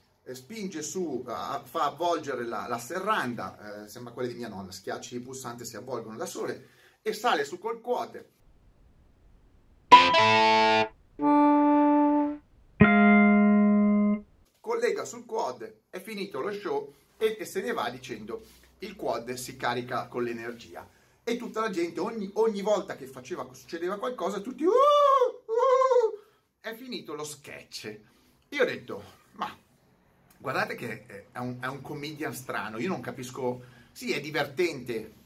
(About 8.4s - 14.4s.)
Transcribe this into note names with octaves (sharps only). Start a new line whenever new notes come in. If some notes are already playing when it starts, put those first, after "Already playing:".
F3 C4 B5
E4 A4
D4
G#3 F5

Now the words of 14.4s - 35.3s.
collega sul quad, è finito lo show e, e se ne va dicendo il quad si carica con l'energia. E tutta la gente, ogni, ogni volta che faceva, succedeva qualcosa, tutti uh, uh, è finito lo sketch. Io ho detto, ma guardate che è un, è un comedian strano, io non capisco, sì è divertente,